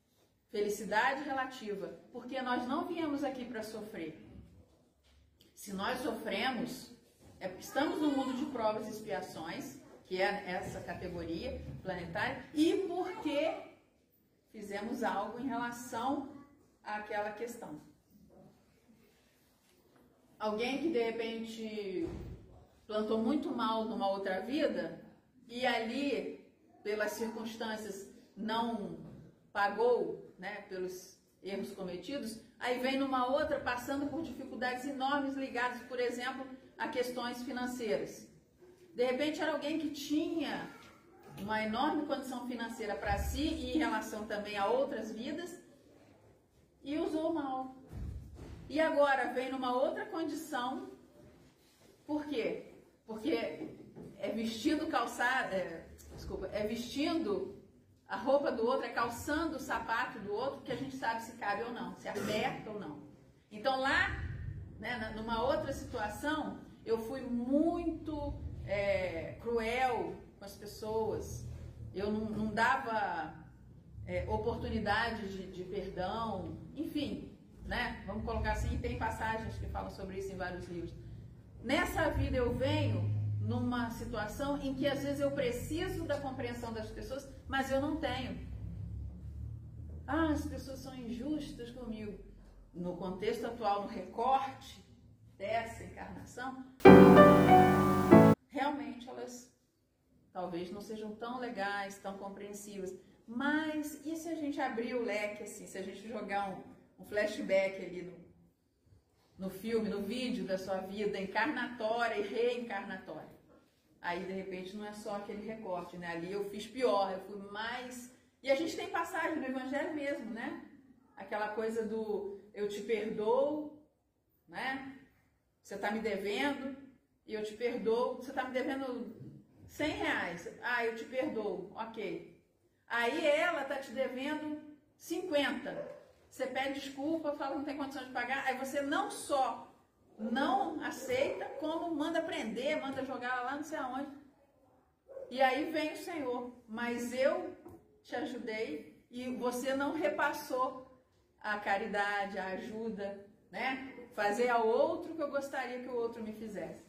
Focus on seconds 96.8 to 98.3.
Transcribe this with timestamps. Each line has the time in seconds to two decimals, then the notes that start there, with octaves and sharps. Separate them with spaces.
96.85 G1 F#2 D3 F#3 B3 G4 G5
97.16 D5 D6
97.48 F#4 F#5
98.11 A2 E3 A3 C#4 E4 E5